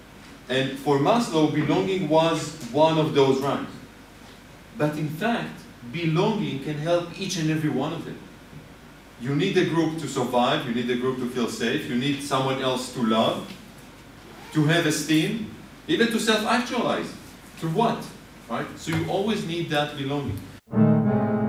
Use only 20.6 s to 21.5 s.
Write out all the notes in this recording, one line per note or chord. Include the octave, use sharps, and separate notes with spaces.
A#2 D#3 G#3 A3
A2 C3 G#3 A3